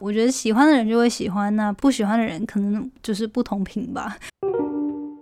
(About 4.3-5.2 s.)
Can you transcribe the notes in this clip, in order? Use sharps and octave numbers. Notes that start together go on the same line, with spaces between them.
G4
F#4
A#4
D4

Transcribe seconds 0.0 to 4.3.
我觉得喜欢的人就会喜欢，那不喜欢的人可能就是不同频吧。